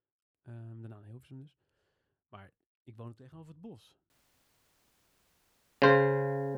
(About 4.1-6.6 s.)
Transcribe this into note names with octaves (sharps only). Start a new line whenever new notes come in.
C#3 C5